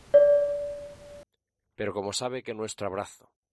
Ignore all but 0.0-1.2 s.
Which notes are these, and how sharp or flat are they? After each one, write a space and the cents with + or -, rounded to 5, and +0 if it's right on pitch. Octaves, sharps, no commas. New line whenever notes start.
D5 -25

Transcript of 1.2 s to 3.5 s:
Pero como sabe que nuestro abrazo,